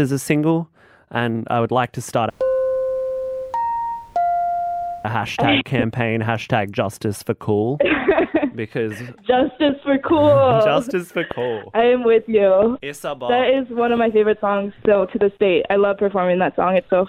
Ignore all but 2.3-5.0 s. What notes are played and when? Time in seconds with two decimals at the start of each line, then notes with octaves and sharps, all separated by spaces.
2.41 C5
3.54 A#5
4.16 F5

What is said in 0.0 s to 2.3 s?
as a single, and I would like to start